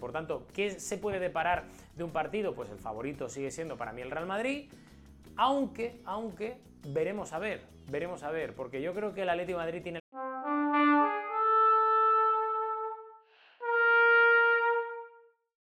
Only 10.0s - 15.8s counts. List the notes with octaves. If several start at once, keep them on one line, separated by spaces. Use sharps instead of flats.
C4
D4
D4
G#4
A4
A#4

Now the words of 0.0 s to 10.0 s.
Por tanto, ¿qué se puede deparar de un partido? Pues el favorito sigue siendo para mí el Real Madrid, aunque, aunque, veremos a ver, veremos a ver, porque yo creo que el Atlético de Madrid tiene